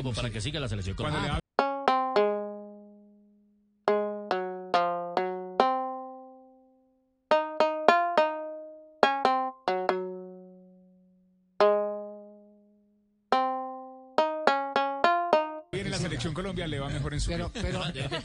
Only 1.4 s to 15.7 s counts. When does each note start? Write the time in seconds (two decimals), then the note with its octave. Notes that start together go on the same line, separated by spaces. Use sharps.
1.59 C#4
1.88 C4
2.16 G#3
3.88 G#3
4.31 F#3
4.74 F3
5.17 F#3
5.60 C4
7.31 D#4
7.60 D#4
7.88 F4
8.17 D#4
9.03 C#4
9.25 C4
9.68 F#3
9.89 F#3
11.60 G#3
13.32 C4
14.18 D#4
14.47 C#4
14.76 C#4
15.04 F4
15.33 D#4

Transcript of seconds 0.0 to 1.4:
como para sí. que siga la selección Cuando Colombia. le va